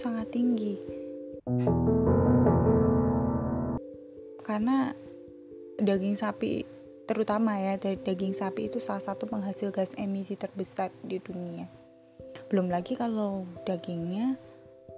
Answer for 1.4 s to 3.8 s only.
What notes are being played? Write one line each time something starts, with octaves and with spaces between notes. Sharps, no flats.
B2
E2
A3
F#1
B2
E2
A3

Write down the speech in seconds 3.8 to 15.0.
karena daging sapi terutama ya dari daging sapi itu salah satu penghasil gas emisi terbesar di dunia. Belum lagi kalau dagingnya